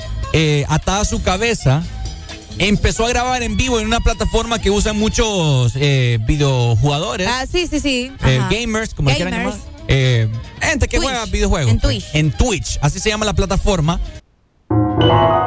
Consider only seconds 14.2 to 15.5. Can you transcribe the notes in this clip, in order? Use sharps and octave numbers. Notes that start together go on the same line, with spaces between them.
G#2
G#1 A#2 B4 F#7
E5 G#5 A#5 C6 C#6
F#5 D#6